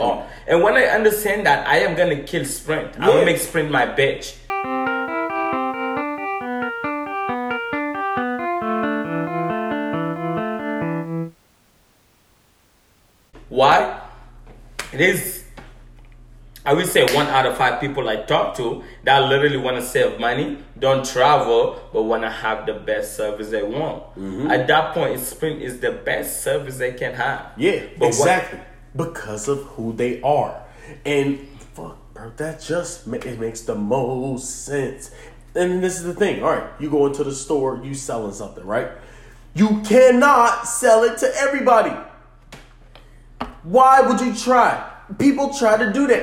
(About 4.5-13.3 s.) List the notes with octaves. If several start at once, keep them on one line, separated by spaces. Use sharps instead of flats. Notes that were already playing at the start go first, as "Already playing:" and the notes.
Already playing: G4
C4
A#4
E4
G4
C4
A#4
D4
G4
B3
A#4
D4
G4
B3
A#4
D4
G4
B3
F4
A3
D4
E3
F4
A3
D4
E3
F4
A3
D4
E3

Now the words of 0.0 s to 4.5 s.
of all. And when I understand that, I am gonna kill Sprint. I'm Yeah. gonna make Sprint my bitch.